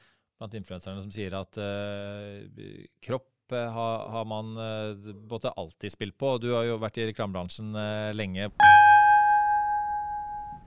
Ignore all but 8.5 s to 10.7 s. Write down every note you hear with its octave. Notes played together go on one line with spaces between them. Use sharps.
G#5 G6